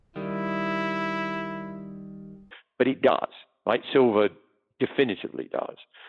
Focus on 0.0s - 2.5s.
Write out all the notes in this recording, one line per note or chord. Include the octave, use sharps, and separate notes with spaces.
D#3 G3 E4